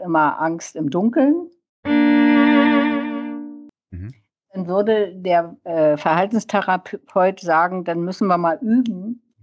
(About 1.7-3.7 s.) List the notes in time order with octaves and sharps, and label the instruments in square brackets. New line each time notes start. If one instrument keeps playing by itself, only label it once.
[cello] A#3 D4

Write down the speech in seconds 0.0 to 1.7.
immer Angst im Dunkeln.